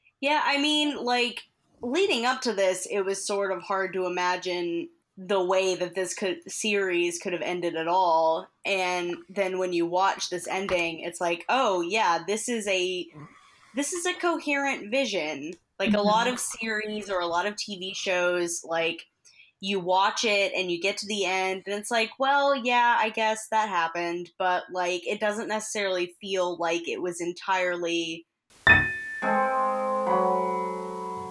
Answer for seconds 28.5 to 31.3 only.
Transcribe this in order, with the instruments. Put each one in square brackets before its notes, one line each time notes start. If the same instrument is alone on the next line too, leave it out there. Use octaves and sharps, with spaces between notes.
[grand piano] A6 D#7
[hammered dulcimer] G#3 C4 A4
F#3 B5